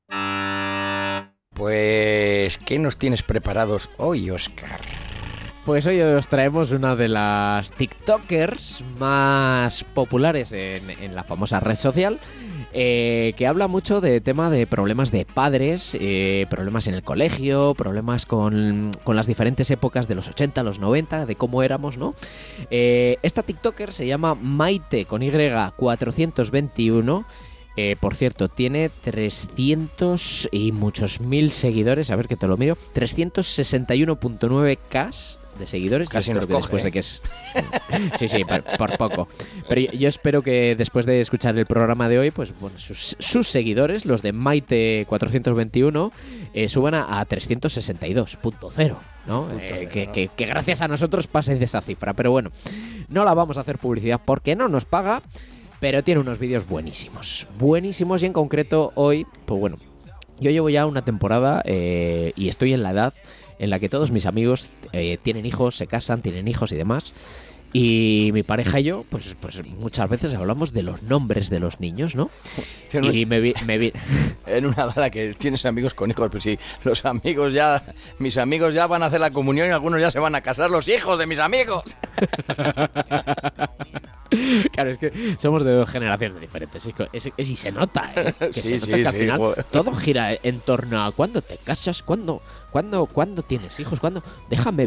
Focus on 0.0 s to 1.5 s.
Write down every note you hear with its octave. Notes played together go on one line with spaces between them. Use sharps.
G2 D4 D5 G#5 A#5 E6